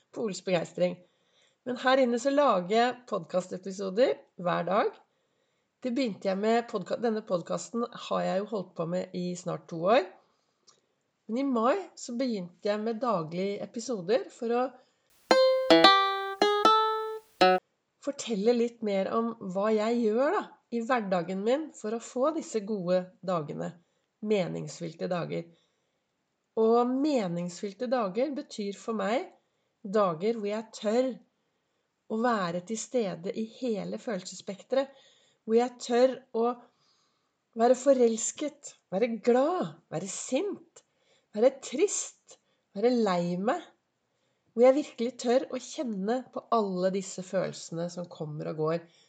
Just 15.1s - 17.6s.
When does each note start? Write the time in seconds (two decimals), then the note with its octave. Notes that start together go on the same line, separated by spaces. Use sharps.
15.31 C5
15.70 E3
15.84 G4
16.42 G#4
16.65 A4
17.41 F#3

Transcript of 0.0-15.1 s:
på Ols Begeistring. Men her inne så lager jeg podkastepisoder hver dag. Det begynte jeg med podcast, Denne podkasten har jeg jo holdt på med i snart to år. Men i mai så begynte jeg med daglige episoder for å